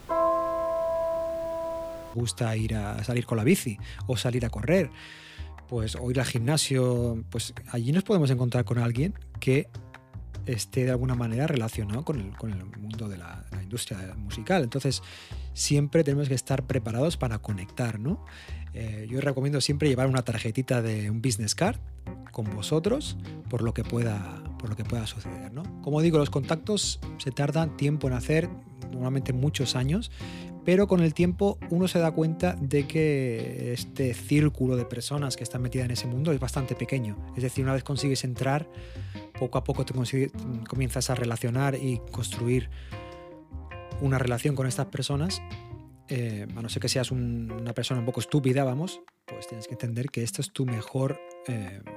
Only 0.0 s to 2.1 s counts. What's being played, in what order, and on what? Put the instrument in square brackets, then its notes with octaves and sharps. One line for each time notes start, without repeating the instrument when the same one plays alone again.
[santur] E4 C5